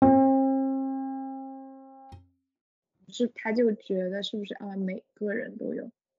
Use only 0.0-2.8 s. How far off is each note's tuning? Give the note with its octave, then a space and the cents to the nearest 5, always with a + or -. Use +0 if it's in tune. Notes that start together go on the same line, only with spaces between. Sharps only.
C4 +40